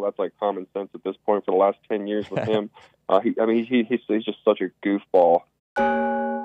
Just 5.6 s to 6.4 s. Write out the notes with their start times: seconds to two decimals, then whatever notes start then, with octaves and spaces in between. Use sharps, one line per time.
5.76 A#3 G4 C#5 G#5 F#6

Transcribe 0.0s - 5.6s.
That's like common sense at this point for the last ten years with him. uh, he, I mean, he, he's he's just such a goofball.